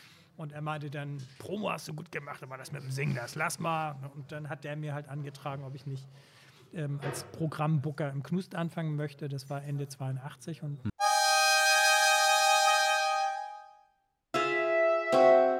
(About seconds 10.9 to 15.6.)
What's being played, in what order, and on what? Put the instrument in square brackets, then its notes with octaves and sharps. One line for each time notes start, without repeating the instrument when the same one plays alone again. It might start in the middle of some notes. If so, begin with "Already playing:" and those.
[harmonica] D#5 G5 G#5
[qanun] F4 G#4 F5 [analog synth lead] E5
[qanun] C4 F#4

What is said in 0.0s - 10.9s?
Und er meinte dann, Promo hast du gut gemacht, aber das mit dem Singen, das lass mal. Und dann hat der mir halt angetragen, ob ich nicht ähm, als Programmbooker im Knust anfangen möchte. Das war Ende 82 und mhm.